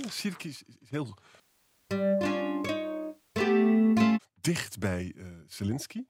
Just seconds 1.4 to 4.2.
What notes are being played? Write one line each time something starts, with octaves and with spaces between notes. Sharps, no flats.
G3
C#4 D4 F4
D#4 C#5
A3 B3 G4
A3 C#4 F4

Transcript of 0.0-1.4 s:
Sirski is heel